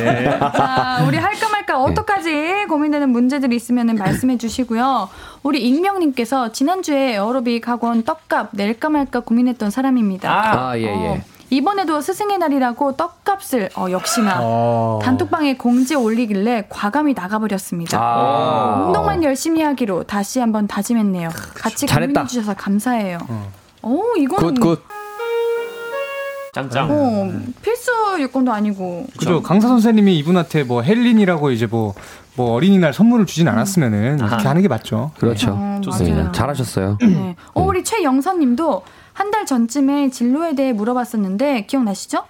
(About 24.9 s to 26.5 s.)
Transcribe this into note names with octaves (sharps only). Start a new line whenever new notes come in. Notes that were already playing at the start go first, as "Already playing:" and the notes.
Already playing: G#4
A#4
F#2 D#3 G#3 A#4
C#5